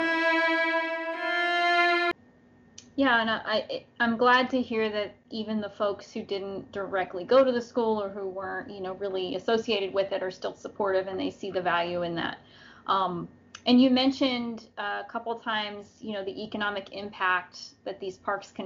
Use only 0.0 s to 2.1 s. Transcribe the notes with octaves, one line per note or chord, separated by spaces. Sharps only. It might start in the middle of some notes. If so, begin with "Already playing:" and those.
Already playing: E4
F4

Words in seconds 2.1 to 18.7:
Yeah and I, i'm glad to hear that even the folks who didn't directly go to the school or who weren't you know really associated with it are still supportive and they see the value in that. Um, and you mentioned a couple times you know the economic impact that these parks can